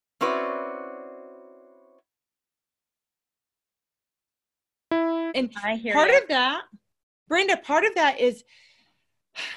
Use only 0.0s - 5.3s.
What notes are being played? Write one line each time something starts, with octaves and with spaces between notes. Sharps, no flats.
C4 C#4 E4 F#4 B4 D5
E4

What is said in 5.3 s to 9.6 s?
And part of that, Brenda, part of that is